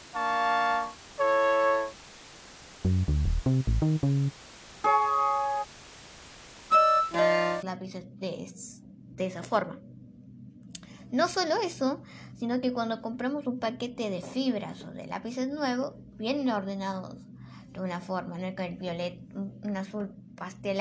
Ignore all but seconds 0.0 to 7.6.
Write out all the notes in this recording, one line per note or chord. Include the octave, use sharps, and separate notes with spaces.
A#3 D4 F5 A5 C#6
E4 A4 C#5
F#2
D2
D#1
C3
A1
D#3
C#3
G#4 C#5
D5 D#5 E6
F3 D#4 F4 D5